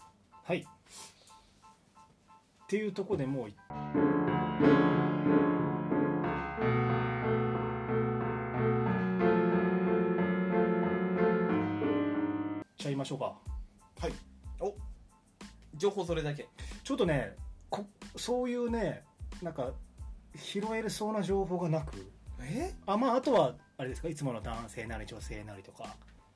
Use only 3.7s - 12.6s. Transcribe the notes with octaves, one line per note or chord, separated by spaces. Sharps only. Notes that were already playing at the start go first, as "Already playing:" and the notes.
Already playing: D2
D3 F3 G#3 C#4
D2
D3 F3 G#3 C#4
D2
D3 F3 G#3 C#4
D2
D3 F3 G#3 C#4
C#2
B2 A3
C#2
B2 A3
C#2
B2 A3
C#2
B2 A3
F#2
F3 A3 F4
F#2
F3 A3 F4
F#2
F3 A3 F4
F#2
F3 A3 F4
G#2
G#3 D4
G#2